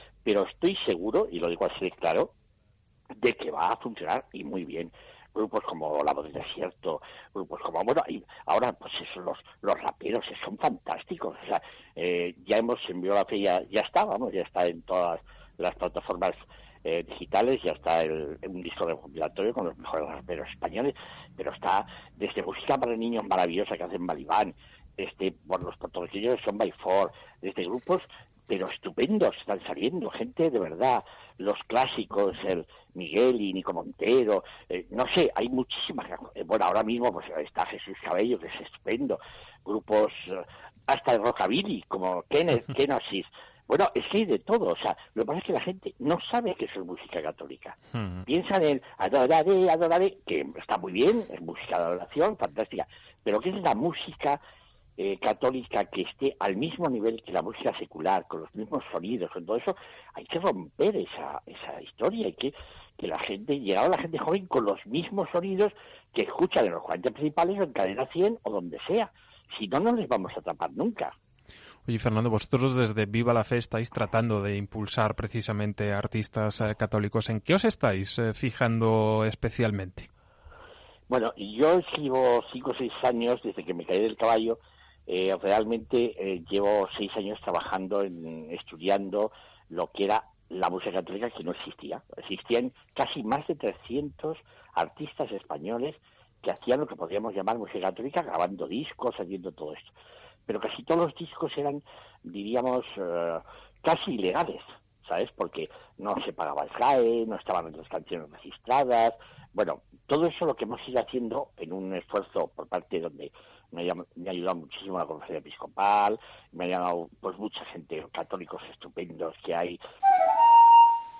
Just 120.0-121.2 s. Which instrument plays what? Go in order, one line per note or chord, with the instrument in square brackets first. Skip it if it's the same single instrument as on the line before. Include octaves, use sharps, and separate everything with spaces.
[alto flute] G5
F#5
E5
A5
A#5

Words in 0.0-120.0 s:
pero estoy seguro, y lo digo así de claro, de que va a funcionar y muy bien. Grupos como La Voz del Desierto, grupos como, bueno, y ahora pues eso, los, los raperos son fantásticos. O sea, eh, ya hemos la fe, ya, ya está, vamos, ya está en todas las plataformas eh, digitales, ya está el, un disco recopilatorio con los mejores raperos españoles, pero está desde música para niños maravillosa que hacen Balibán, este, bueno, los puertorriqueños son by four, desde grupos pero estupendos están saliendo, gente de verdad, los clásicos, el Miguel y Nico Montero, eh, no sé, hay muchísimas, eh, bueno, ahora mismo pues está Jesús Cabello, que es estupendo, grupos eh, hasta de rockabilly, como Kenneth, Kenosis, bueno, es que hay de todo, o sea, lo que pasa es que la gente no sabe que eso es música católica. Piensan en adoraré, adoraré, que está muy bien, es música de adoración, fantástica, pero ¿qué es la música eh, católica que esté al mismo nivel que la música secular, con los mismos sonidos, con todo eso, hay que romper esa, esa historia, hay que que la gente, llegado la gente joven con los mismos sonidos que escuchan en los 40 principales o en cadena 100 o donde sea. Si no, no les vamos a atrapar nunca. Oye, Fernando, vosotros desde Viva la Fe estáis tratando de impulsar precisamente a artistas eh, católicos. ¿En qué os estáis eh, fijando especialmente? Bueno, yo llevo cinco o seis años desde que me caí del caballo. Eh, realmente eh, llevo seis años trabajando, en, estudiando lo que era la música católica que no existía. Existían casi más de 300 artistas españoles que hacían lo que podríamos llamar música católica, grabando discos, haciendo todo esto. Pero casi todos los discos eran, diríamos, eh, casi ilegales, ¿sabes? Porque no se pagaba el SGAE, no estaban las canciones registradas. Bueno, todo eso lo que hemos ido haciendo en un esfuerzo por parte donde me ha, me ha ayudado muchísimo la conferencia episcopal, me ha ayudado pues mucha gente, católicos estupendos que hay,